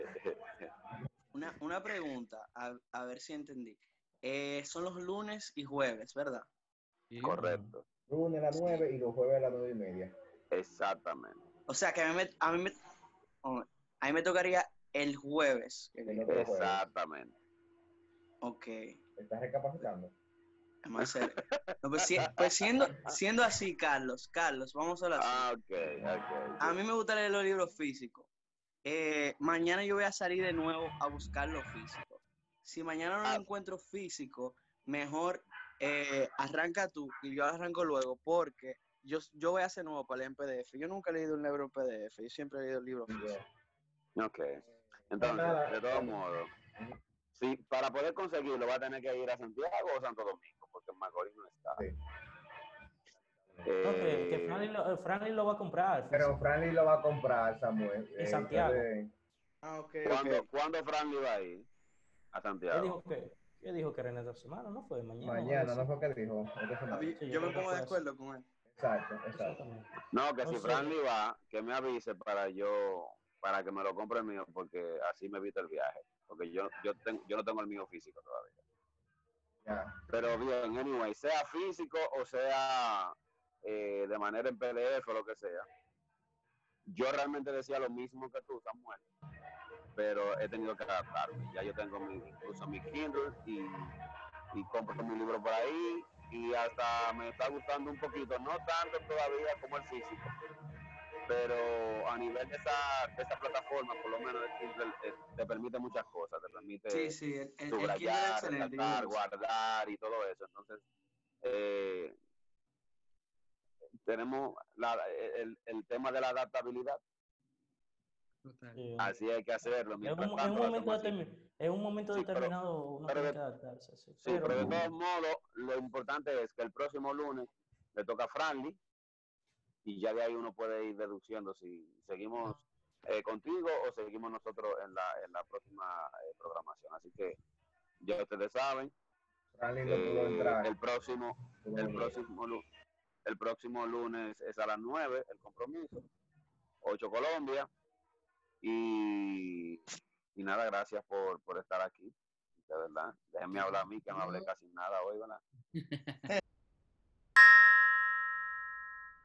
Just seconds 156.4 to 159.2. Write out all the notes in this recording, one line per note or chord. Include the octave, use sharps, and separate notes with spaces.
C6 E6 G#6 A#6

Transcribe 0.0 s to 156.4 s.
Una, una pregunta, a, a ver si entendí. Eh, son los lunes y jueves, ¿verdad? Sí. Correcto, lunes a las 9 y los jueves a las 9 y media. exactamente. O sea que a mí me, a mí me, oh, a mí me tocaría el jueves. El otro jueves. Exactamente. Ok. ¿Estás recapacitando? Vamos a hacer. No, pues, si- pues siendo, siendo así, Carlos, Carlos, vamos a hablar. Ah, ok, ok. A mí me gusta leer los libros físicos. Eh, mañana yo voy a salir de nuevo a buscar lo físico. Si mañana no Ah. lo encuentro físico, mejor eh, arranca tú y yo arranco luego, porque yo, yo voy a hacer nuevo para el PDF. Yo nunca he leído un libro en PDF, yo siempre he leído libros físicos. Ok. Entonces, de todos modos, sí, para poder conseguirlo va a tener que ir a Santiago o Santo Domingo, porque en Macorís no está. Sí. Eh, No, que, que Franklin, lo, Franklin lo va a comprar. Pero Franklin lo va a comprar, Samuel. En Santiago. entonces, Ah, ok, ¿Cuándo, ¿Cuándo Frank iba a ir a ¿Qué Santiago? dijo que, ¿Qué dijo que era en esta semana? ¿No fue? Mañana. mañana, ¿no fue que dijo? Esta semana. Sí, Sí, yo yo me pongo de acuerdo con él. Exacto, exacto. Exactamente. No, que No si sé. Franklin va, que me avise para yo, para que me lo compre el mío, porque así me evita el viaje. Porque yo, yo, tengo, yo no tengo el mío físico todavía. Pero bien, anyway, sea físico o sea eh, de manera en PDF o lo que sea. Yo realmente decía lo mismo que tú, Samuel, pero he tenido que adaptarme. Ya yo tengo mi, incluso mi Kindle y, y compro mi libro por ahí y hasta me está gustando un poquito, no tanto todavía como el físico, pero a nivel de esa, de esa plataforma, por lo menos el Kindle eh, te permite muchas cosas, te permite Sí, el, el, el subrayar, yo- guardar y todo eso. Entonces, eh, tenemos la- el, el tema de la adaptabilidad, Total. Sí. así hay que hacerlo. En Mientras un, en un momento, determin- un Sí, determinado uno pero tiene de- que adaptarse. Sí, Sí, pero, pero de todos modos, lo importante es que el próximo lunes le toca a Franly y ya de ahí uno puede ir deduciendo si seguimos eh, contigo o seguimos nosotros en la, en la próxima eh, programación. Así que ya ustedes saben, Franklin no pudo eh, entrar. el próximo El próximo, lu- el próximo lunes es a las 9 el compromiso. 8 Colombia. Y, y nada, gracias por, por estar aquí. De verdad. Déjenme hablar a mí, que no hablé casi nada hoy, ¿verdad?